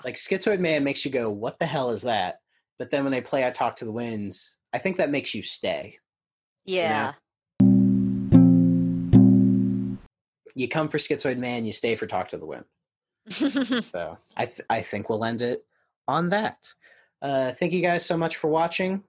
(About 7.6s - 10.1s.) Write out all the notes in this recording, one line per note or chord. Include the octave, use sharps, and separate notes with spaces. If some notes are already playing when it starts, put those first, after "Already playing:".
Already playing: A#2 G3 C4
A#2 F3 C4
A#2 G3 C4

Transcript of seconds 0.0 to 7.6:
Like Schizoid Man makes you go, "What the hell is that?" But then when they play "I Talk to the Winds," I think that makes you stay. Yeah.